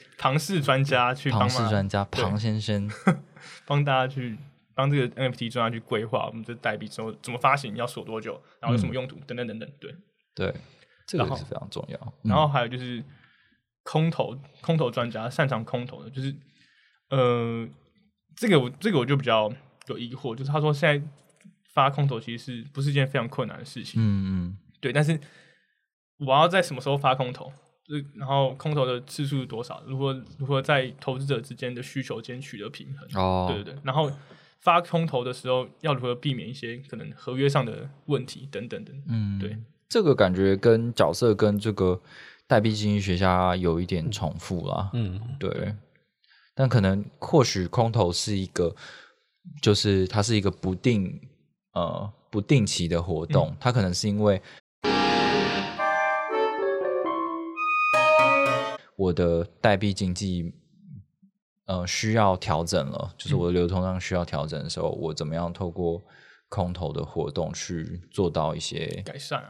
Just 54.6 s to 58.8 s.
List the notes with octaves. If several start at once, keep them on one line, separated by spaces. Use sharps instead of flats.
D1 D#2 G3 D4 F4 G#4 A#4
D#4 D5 G5 A5 C6 D6
C#4 D#4 F#4 A4
G4 C#5
F#4 C5 D5
E4 C6 C#6
D#6
D#5 G#5 A#5
C#4
A3 D#5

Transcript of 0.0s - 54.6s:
庞氏专家去庞氏专家庞先生帮大家去 帮这个 NFT 专家去规划我们这代币之后怎么发行，要锁多久，然后有什么用途等等等等。对对，这个是非常重要。然后还有就是空投空投专家擅长空投的，就是呃。这个我这个我就比较有疑惑，就是他说现在发空投其实是不是一件非常困难的事情？嗯嗯，对。但是我要在什么时候发空投？然后空投的次数是多少？如何如何在投资者之间的需求间取得平衡？哦，对对对。然后发空投的时候要如何避免一些可能合约上的问题等等等。嗯，对。这个感觉跟角色跟这个代币经济学家有一点重复啦。嗯，对。但可能或许空投是一个，就是它是一个不定呃不定期的活动，它可能是因为